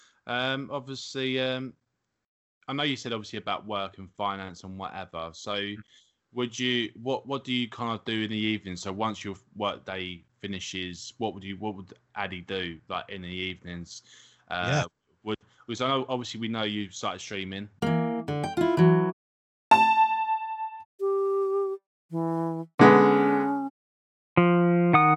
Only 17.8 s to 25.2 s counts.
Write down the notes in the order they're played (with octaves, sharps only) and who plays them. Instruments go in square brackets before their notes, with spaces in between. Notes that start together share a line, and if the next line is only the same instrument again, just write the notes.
[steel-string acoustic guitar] E3 A#3
D3
G5
E4 F4
E3 F#3
[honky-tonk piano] A5
[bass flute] G4
E3
[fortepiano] D3 G#3 B3 [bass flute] C#4
[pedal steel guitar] F3
D#3 F#5 D#6